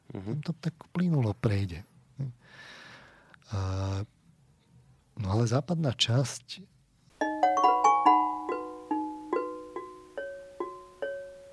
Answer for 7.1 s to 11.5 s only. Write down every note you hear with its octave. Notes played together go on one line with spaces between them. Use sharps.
D#4 D#5
C#5 F#5
C#6
F#4 B4 F#5 B5
G#5 C#6
D#4 F#5 B5
F#4 B4
D#4
F#4 B4
F#4
C#5
F#4
C#5